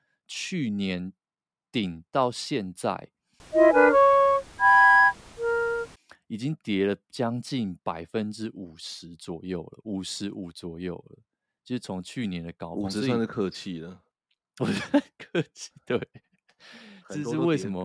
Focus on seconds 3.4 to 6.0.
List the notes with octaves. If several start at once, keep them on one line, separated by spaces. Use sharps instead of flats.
E4 F4 D#5
D4 A#4 B4 G#5
C#5 C#6
G5 B5 G#6
A#4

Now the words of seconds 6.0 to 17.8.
已经跌了将近百分之五十左右了，五十五左右了，就是从去年的高峰，五十算是客气了，我觉得客气，对，这是为什么？